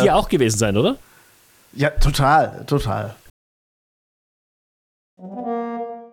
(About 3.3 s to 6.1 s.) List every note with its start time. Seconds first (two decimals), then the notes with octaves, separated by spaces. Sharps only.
5.20 F#3
5.27 G3
5.34 B3
5.41 A#3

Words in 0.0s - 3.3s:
dir auch gewesen sein, oder? Ja, total, total.